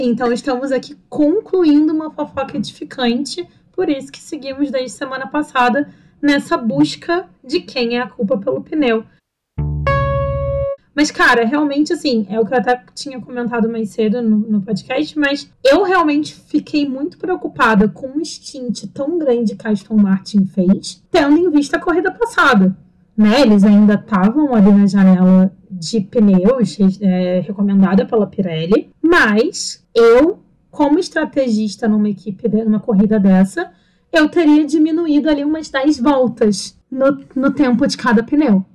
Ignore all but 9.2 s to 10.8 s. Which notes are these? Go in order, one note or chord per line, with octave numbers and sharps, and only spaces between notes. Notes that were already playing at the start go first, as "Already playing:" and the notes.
D2 D3
D#1 B1 C#3 C#5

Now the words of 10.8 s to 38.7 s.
Mas, cara, realmente, assim, é o que eu até tinha comentado mais cedo no, no podcast, mas eu realmente fiquei muito preocupada com o stint tão grande que Aston Martin fez, tendo em vista a corrida passada. Né? Eles ainda estavam ali na janela de pneus é, recomendada pela Pirelli, mas eu como estrategista numa equipe, numa corrida dessa, eu teria diminuído ali umas 10 voltas no, no tempo de cada pneu.